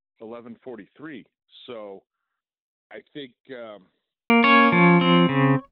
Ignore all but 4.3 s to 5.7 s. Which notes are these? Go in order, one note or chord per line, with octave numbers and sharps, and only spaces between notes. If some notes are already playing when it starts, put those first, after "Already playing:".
Already playing: A#3
C#4 C#5
F3
C4
C#3